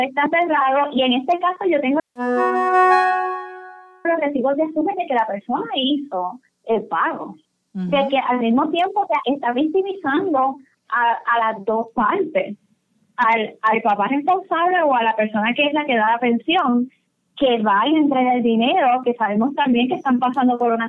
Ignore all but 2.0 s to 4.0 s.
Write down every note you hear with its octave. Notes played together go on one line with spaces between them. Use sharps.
B3
F#4
F#4
F#4
G#5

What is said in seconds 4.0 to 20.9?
los recibos de asume de que la persona hizo el pago. De que al mismo tiempo está victimizando a, a las dos partes. Al, al papá responsable o a la persona que es la que da la pensión, que va y entrega el dinero, que sabemos también que están pasando por una